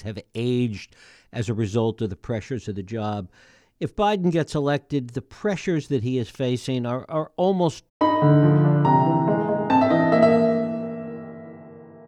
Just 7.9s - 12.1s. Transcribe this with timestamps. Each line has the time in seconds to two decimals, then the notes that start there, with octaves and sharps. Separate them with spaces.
8.01 D#4 B5
8.22 D3
8.43 F3
8.64 D4
8.85 C3 A#5
9.06 E3
9.28 G#3
9.49 G#3
9.70 C4 A5
9.81 E5
9.90 E3 D#5
10.12 A#3 E5
10.22 E5